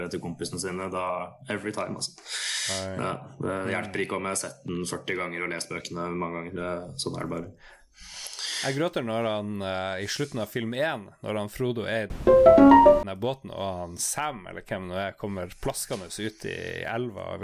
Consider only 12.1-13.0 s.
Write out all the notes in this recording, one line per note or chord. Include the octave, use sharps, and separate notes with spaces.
C5
E5
C#4
A#5
D5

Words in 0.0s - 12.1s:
til kompisene sine, da Every time, altså. Ja, det hjelper ikke om jeg har sett den 40 ganger og lest bøkene mange ganger. Det, sånn er det bare. Jeg gråter når han uh, i slutten av film én, når han Frodo er i